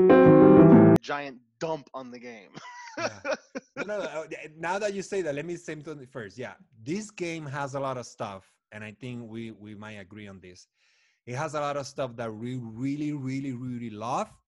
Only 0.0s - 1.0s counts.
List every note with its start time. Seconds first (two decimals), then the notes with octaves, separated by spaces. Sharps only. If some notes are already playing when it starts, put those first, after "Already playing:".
Already playing: F#3
0.10 C4
0.26 D#3
0.41 G3
0.57 E3
0.72 A2